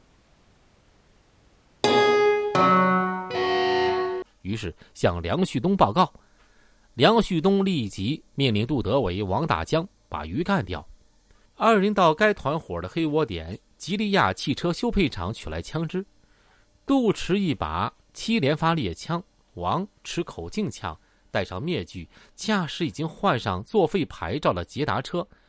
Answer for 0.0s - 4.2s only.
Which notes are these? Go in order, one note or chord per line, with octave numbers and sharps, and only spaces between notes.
G#4
F#3
F#4 B4 F5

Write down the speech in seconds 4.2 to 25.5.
于是向梁旭东报告。梁旭东立即命令杜德伟、王大江把鱼干掉。二人到该团伙的黑窝点吉利亚汽车修配厂取来枪支，杜持一把七连发猎枪，王持口径枪。戴上面具，驾驶已经换上作废牌照的捷达车，